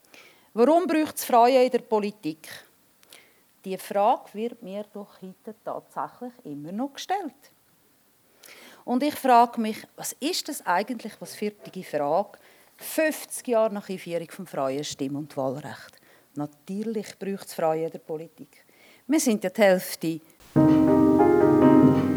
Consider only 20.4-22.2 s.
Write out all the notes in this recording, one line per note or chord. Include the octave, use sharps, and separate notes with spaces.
F2 C3 D#3 C4 D#4
D#4 G4
F4 G#4
D#4 G4
C4 D#4
G2 D#3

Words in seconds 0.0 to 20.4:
Warum braucht es Frauen in der Politik? Die Frage wird mir doch heute tatsächlich immer noch gestellt. Und ich frage mich, was ist das eigentlich, was die Frage, 50 Jahre nach Einführung vom freien Stimm- und Wahlrecht? Natürlich braucht es Frauen in der Politik. Wir sind ja die Hälfte